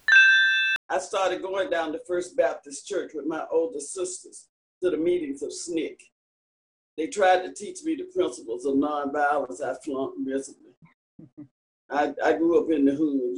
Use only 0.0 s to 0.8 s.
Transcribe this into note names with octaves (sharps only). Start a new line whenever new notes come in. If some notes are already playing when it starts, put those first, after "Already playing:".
G6 A6 E7